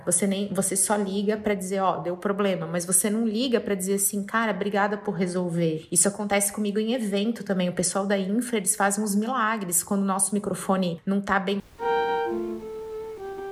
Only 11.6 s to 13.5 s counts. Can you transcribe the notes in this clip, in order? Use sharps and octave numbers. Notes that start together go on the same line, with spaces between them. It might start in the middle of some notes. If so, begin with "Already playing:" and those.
A#4 G5
A3 F4
A4
G4